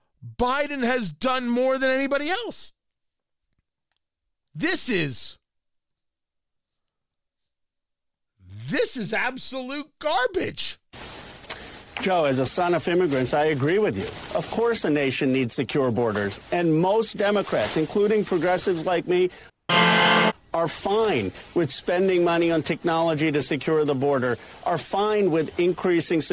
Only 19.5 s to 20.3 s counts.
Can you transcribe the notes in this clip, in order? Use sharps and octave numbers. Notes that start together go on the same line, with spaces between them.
F3 A3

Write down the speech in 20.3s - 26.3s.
are fine with spending money on technology to secure the border, are fine with increasing